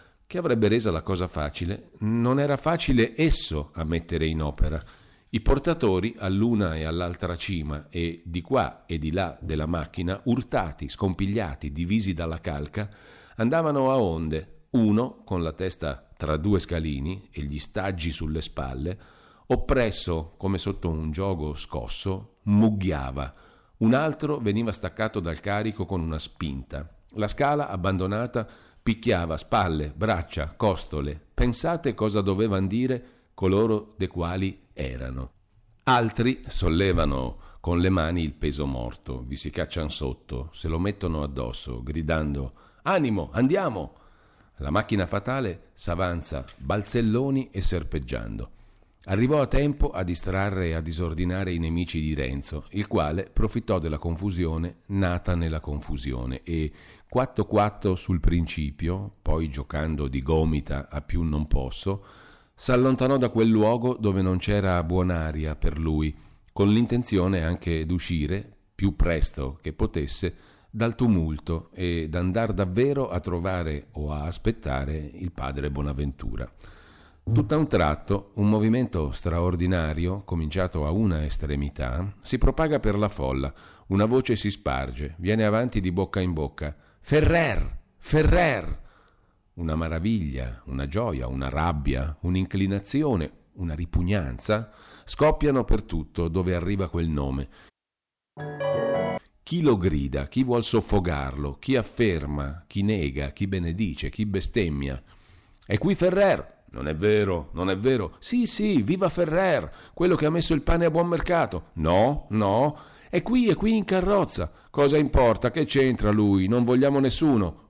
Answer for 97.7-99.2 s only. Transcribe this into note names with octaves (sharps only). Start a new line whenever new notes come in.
G1 D3 G#6
C#5 D5 G5 B5
A#2 C#3 A#4
F#1 A#3 E5 F#5 B5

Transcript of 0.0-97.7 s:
che avrebbe resa la cosa facile, non era facile esso a mettere in opera. I portatori all'una e all'altra cima e di qua e di là della macchina, urtati, scompigliati, divisi dalla calca, andavano a onde, uno con la testa tra due scalini e gli staggi sulle spalle, oppresso come sotto un giogo scosso, mugghiava. Un altro veniva staccato dal carico con una spinta. La scala, abbandonata, picchiava spalle, braccia, costole. Pensate cosa dovevano dire coloro de quali erano. Altri sollevano con le mani il peso morto, vi si cacciano sotto, se lo mettono addosso, gridando Animo, andiamo! La macchina fatale s'avanza balzelloni e serpeggiando. Arrivò a tempo a distrarre e a disordinare i nemici di Renzo, il quale profittò della confusione nata nella confusione e 4-4 sul principio, poi giocando di gomita a più non posso, s'allontanò da quel luogo dove non c'era buon'aria per lui, con l'intenzione anche d'uscire, più presto che potesse, dal tumulto e d'andar davvero a trovare o a aspettare il padre Bonaventura. Tutto un tratto, un movimento straordinario, cominciato a una estremità, si propaga per la folla, una voce si sparge, viene avanti di bocca in bocca. Ferrer! Ferrer! Una maraviglia, una gioia, una rabbia, un'inclinazione, una ripugnanza scoppiano per tutto dove arriva quel nome.